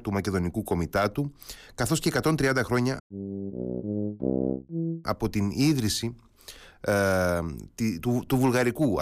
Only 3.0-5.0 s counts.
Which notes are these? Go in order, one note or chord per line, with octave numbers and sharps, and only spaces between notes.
G2
B1
G#2
C2
E3